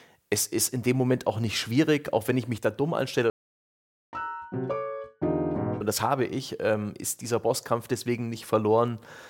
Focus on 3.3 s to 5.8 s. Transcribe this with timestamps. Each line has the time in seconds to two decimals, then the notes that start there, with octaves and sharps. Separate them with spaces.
4.13 A#5 E6 F#6
4.52 C3 F#3
4.69 A4 C#5 D6
5.22 E2 D3 D#4 F4 G4 D#5
5.54 A1 G#2 B2